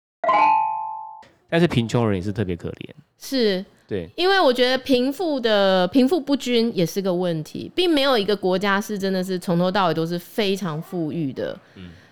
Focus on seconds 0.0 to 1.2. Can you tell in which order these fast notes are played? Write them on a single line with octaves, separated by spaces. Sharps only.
F5 C6 G#5 A5